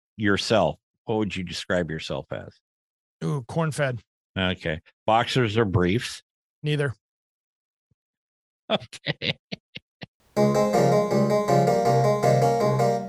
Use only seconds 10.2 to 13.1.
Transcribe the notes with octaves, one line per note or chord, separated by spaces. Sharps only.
C#2 G#3
G#3 C4
C#3 F3 G3 A#3
G#3
C#2 G3
G#3
C#3 F3 G3
G3 A#3
C2 G3 A#3
G#3
C3 D#3 G3 A#3
A#3 C#4
C2 G#3
G3 A#3